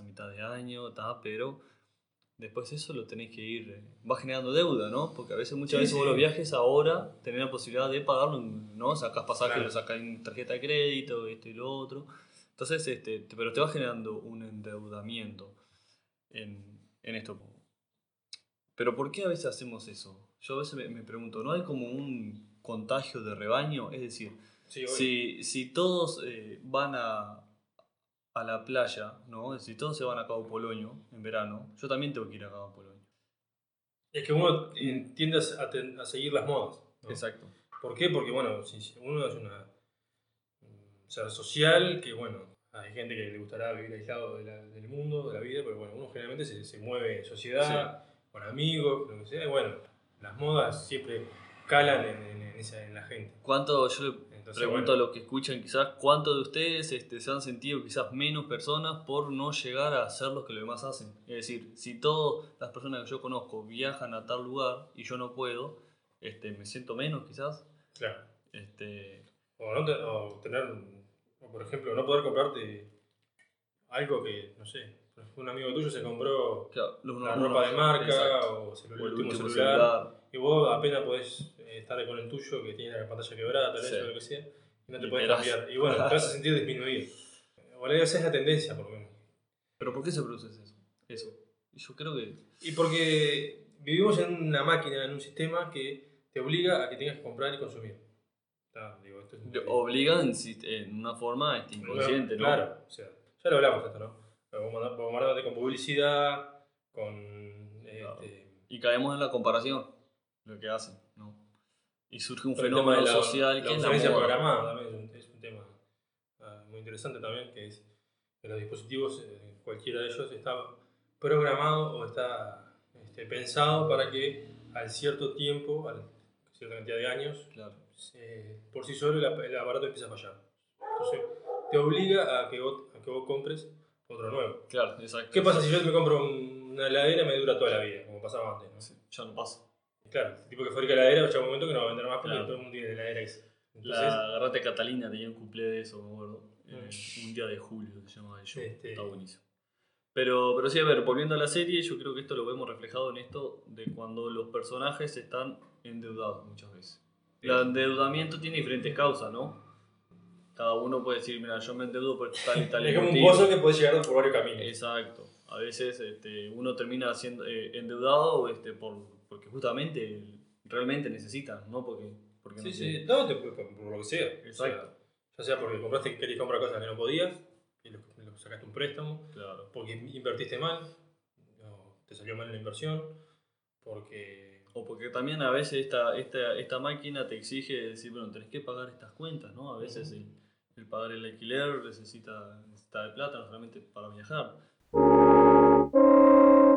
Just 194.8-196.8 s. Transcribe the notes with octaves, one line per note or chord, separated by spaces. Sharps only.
D2 C#4 G#4 A#4
C#4 D#4 C5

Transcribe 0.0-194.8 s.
mitad de año, ta, pero después eso lo tenés que ir, eh, va generando deuda, ¿no? Porque a veces, muchas Sí, veces vos los viajes ahora tenés la posibilidad de pagarlo, ¿no? Sacás pasajes, Claro. lo sacás en tarjeta de crédito, esto y lo otro. Entonces, este, te- pero te va generando un endeudamiento en, en esto. Pero ¿por qué a veces hacemos eso? yo a veces me, me pregunto, ¿no hay como un contagio de rebaño? Es decir, Sí, si, si todos eh, van a, a la playa, ¿no? Si todos se van a Cabo Polonio en verano, yo también tengo que ir a Cabo Polonio. Es que uno tiende a, ten- a seguir las modas. ¿no? Exacto. ¿Por qué? Porque, bueno, si uno es una, un ser social, que, bueno, hay gente que le gustará vivir aislado de la- del mundo, de la vida, pero, bueno, uno generalmente se, se mueve en sociedad, con amigos, lo que sea, y, bueno, las modas siempre calan en, en- en esa, en la gente. ¿Cuánto, yo le Entonces, pregunto bueno, a los que escuchan quizás, ¿cuántos de ustedes este, se han sentido quizás menos personas por no llegar a hacer lo que los demás hacen? Es decir, si todas las personas que yo conozco viajan a tal lugar y yo no puedo, este, me siento menos quizás. claro. Este, O, no te- o tener, o por ejemplo, no poder comprarte algo que, no sé, un amigo tuyo se compró claro, la ropa de marca exacto. o celu- O el último, celular, celular. y vos apenas podés eh, estar con el tuyo que tiene la pantalla quebrada, tal vez Sí. o lo que sea, y no te Y podés verás. cambiar. Y bueno, te vas a sentir disminuido. O esa es la tendencia, por lo menos. Pero ¿por qué se produce eso? Eso. Y yo creo que... Y porque vivimos en una máquina, en un sistema que te obliga a que tengas que comprar y consumir. Está, digo, esto es un- Obligan si- en una forma este, inconsciente, ¿no? Claro, o sea, ya lo hablamos esto, ¿no? Bombarda- Bombardándote con publicidad, con. Claro. Este, Y caemos en la comparación, lo que hacen, ¿no? Y surge un tema fenómeno la- social la que es la obsolescencia moda. programada también es un, es un tema ah, muy interesante también, que es que los dispositivos, eh, cualquiera de ellos, está programado o está este, pensado para que al cierto tiempo, a cierta cantidad de años, Claro. eh, por sí solo el aparato empieza a fallar. Entonces, te obliga a que vos, a que vos compres otro nuevo. Claro, exacto. ¿Qué pasa si yo me compro un- una heladera y me dura toda la vida, como pasaba antes? ¿no? Sí, Ya no pasa. Claro, el tipo que fabrica heladera llega un momento que no va a vender más porque Claro. todo el mundo tiene heladera esa. Entonces, La Garrate Catalina tenía un cumple de eso, me acuerdo. Eh, un día de julio se llamaba el show. Este- Está buenísimo. Pero, pero sí, a ver, volviendo a la serie, yo creo que esto lo vemos reflejado en esto de cuando los personajes están endeudados muchas veces. El endeudamiento tiene diferentes causas, ¿no? Cada uno puede decir, mira, yo me endeudo por tal y tal es como un pozo que puede llegar por varios caminos. Exacto. A veces este, uno termina siendo eh, endeudado este, por, porque justamente realmente necesita, ¿no? Porque, porque Sí, no sí, no, te- por, por lo que sea. Exacto. O sea, ya sea porque compraste, querías comprar cosas que no podías, y lo, lo sacaste un préstamo, Claro. porque invertiste mal, o te salió mal la inversión, porque... O porque también a veces esta, esta, esta máquina te exige decir, bueno, tenés que pagar estas cuentas, ¿no? A veces el, el pagar el alquiler necesita, necesita de plata, no solamente para viajar,